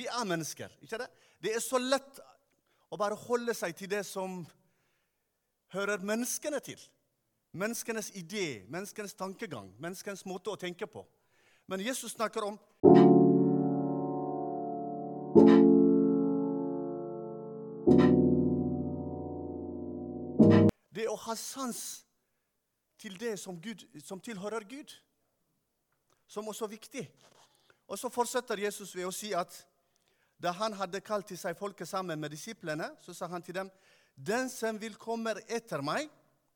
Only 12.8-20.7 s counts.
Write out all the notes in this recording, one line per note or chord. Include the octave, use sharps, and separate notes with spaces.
D3 F#3 A3 C#4 F4
F3 A3 C#4
F2 D3 F#3 B3
G#2 E3 G3 A#3